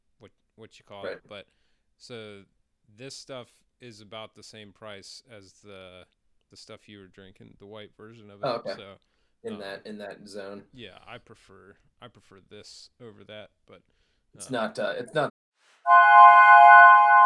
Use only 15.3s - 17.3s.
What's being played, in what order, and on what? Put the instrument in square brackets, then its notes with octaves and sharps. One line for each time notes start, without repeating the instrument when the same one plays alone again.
[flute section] F5 G#5 C6 F#6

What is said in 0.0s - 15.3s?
what what you call Right. it. But so this stuff is about the same price as the the stuff you were drinking, the white version of it. Oh, okay. So In Oh. that in that zone, yeah, I prefer I prefer this over that. But it's not uh, it's not